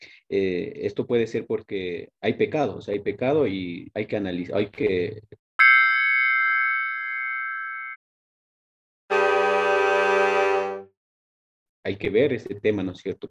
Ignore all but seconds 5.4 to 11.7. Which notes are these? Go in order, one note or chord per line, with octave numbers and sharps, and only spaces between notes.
E6 G6 G#6 C7 C#7
G2 G3 G4 G#4